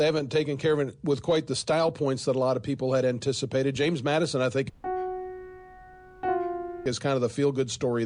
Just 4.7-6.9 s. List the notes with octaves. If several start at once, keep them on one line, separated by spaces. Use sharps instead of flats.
F#4
F#4
F4